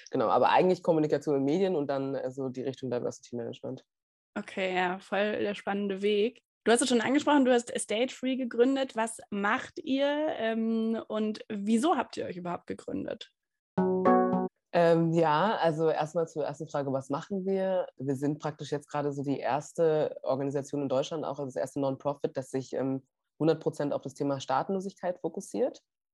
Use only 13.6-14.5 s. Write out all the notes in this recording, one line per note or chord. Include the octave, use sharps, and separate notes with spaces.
F#3
B3 F#4 A4 C#5
F#3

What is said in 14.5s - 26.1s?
Ähm, ja, also erstmal zur ersten Frage, was machen wir? Wir sind praktisch jetzt gerade so die erste Organisation in Deutschland, auch also das erste Non-Profit, das sich ähm, 100 Prozent auf das Thema Staatenlosigkeit fokussiert.